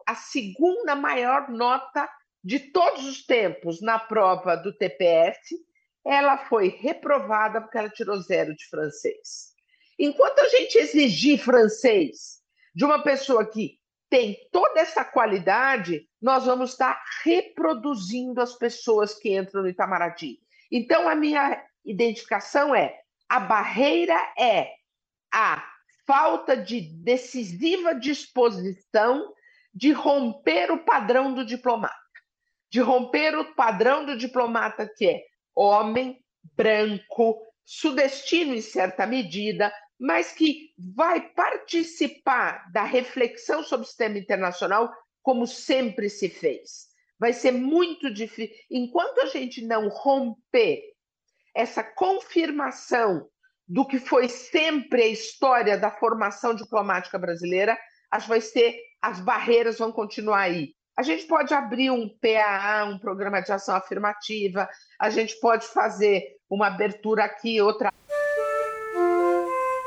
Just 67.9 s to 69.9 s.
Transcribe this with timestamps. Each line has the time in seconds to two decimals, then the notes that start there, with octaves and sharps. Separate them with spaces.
68.07 D5
68.35 A4
68.62 A4
68.90 F4
69.18 C5
69.45 C5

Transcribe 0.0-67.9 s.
a segunda maior nota de todos os tempos na prova do TPS, ela foi reprovada porque ela tirou zero de francês. Enquanto a gente exigir francês de uma pessoa que tem toda essa qualidade, nós vamos estar reproduzindo as pessoas que entram no Itamaraty. Então, a minha identificação é: a barreira é a falta de decisiva disposição de romper o padrão do diplomata de romper o padrão do diplomata que é homem, branco, sudestino em certa medida, mas que vai participar da reflexão sobre o sistema internacional como sempre se fez. Vai ser muito difícil. Enquanto a gente não romper essa confirmação do que foi sempre a história da formação diplomática brasileira, que vai ser as barreiras vão continuar aí. A gente pode abrir um PAA, um programa de ação afirmativa, a gente pode fazer uma abertura aqui, outra